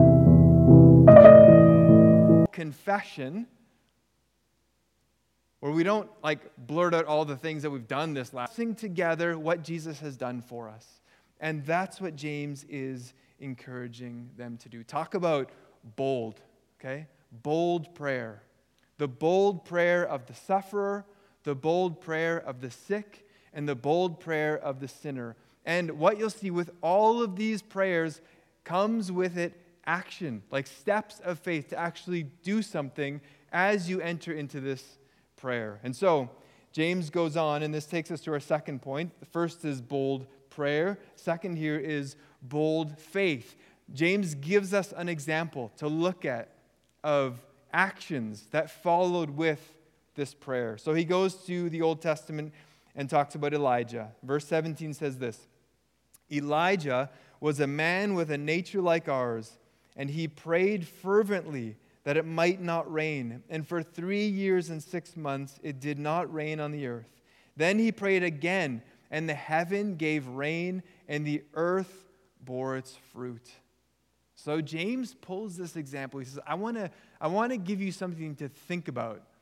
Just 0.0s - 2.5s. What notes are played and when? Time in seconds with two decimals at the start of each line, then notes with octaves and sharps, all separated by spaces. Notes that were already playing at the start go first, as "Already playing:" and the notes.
Already playing: E2 C3 E3 E5
0.26 E2
0.67 C3 E3
1.08 A2 D#5
1.16 D5
1.24 D#5
1.48 E3
1.88 A2
2.29 E3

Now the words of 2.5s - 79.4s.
confession, where we don't like blurt out all the things that we've done this last. Sing together what Jesus has done for us. And that's what James is encouraging them to do. Talk about bold, okay? Bold prayer. The bold prayer of the sufferer, the bold prayer of the sick, and the bold prayer of the sinner. And what you'll see with all of these prayers comes with it action, like steps of faith to actually do something as you enter into this prayer. And so, James goes on, and this takes us to our second point. The first is bold prayer, second, here is bold faith. James gives us an example to look at of actions that followed with this prayer. So he goes to the Old Testament and talks about Elijah. Verse 17 says this Elijah was a man with a nature like ours, and he prayed fervently that it might not rain. And for three years and six months it did not rain on the earth. Then he prayed again, and the heaven gave rain, and the earth bore its fruit. So James pulls this example. He says, I want to I want to give you something to think about.